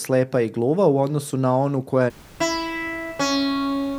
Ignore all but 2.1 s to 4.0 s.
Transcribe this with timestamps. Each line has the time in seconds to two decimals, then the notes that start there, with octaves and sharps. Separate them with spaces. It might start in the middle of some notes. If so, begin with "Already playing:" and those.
2.40 E4
3.19 C#4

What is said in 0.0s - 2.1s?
slepa i gluva u odnosu na onu koja